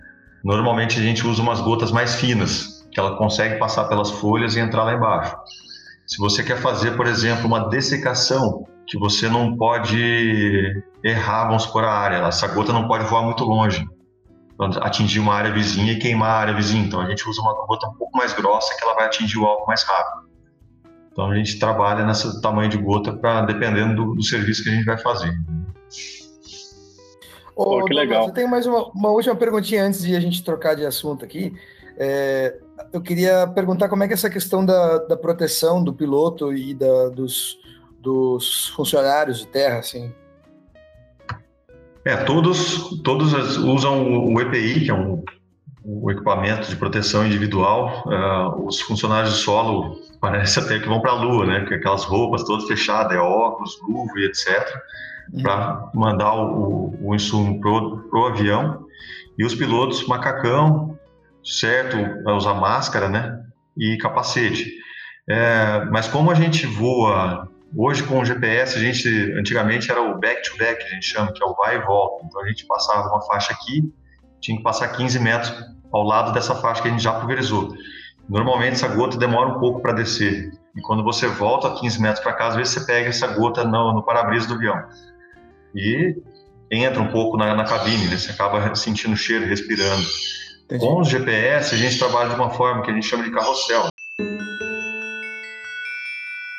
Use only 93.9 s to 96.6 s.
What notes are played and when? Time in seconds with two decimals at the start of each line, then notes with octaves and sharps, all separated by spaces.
93.98 E7
94.19 G#3 A6
94.39 F#6
94.60 A3 E7
94.81 E7
95.02 F#6
95.23 C#7
95.43 B6
95.64 F#6
95.85 D7
96.06 D7
96.27 D7